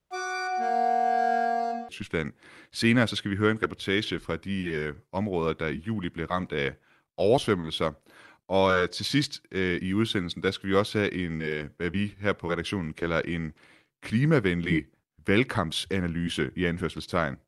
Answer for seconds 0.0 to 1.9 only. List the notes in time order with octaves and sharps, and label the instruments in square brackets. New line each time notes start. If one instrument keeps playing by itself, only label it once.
[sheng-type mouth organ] F#4 D6 [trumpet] F#5
[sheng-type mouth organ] A#3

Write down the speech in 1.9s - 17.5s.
Tyskland. Senere så skal vi høre en reportage fra de øh, områder, der i juli blev ramt af oversvømmelser. Og øh, til sidst øh, i udsendelsen, der skal vi også have en, øh, hvad vi her på redaktionen kalder en klimavenlig valgkampsanalyse i anførselstegn.